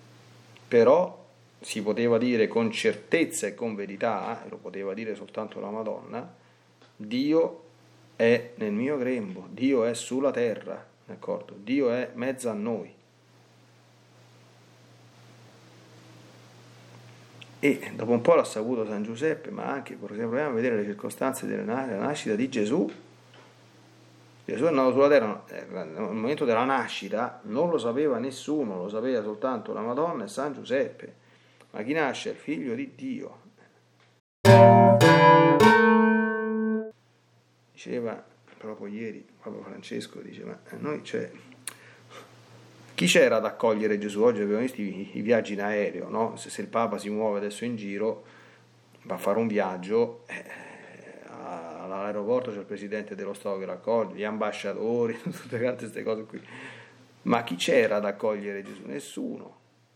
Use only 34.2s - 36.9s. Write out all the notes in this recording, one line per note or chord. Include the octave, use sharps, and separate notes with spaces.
A#2 G3
D3 E3
A3 A#4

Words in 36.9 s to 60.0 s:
Diceva proprio ieri Papa Francesco, dice, ma noi cioè, chi c'era ad accogliere Gesù? Oggi abbiamo visto i, viaggi in aereo, no? se, se il Papa si muove adesso in giro va a fare un viaggio, eh, all'aeroporto c'è il presidente dello Stato che raccoglie, gli ambasciatori, tutte queste cose qui. Ma chi c'era ad accogliere Gesù? Nessuno.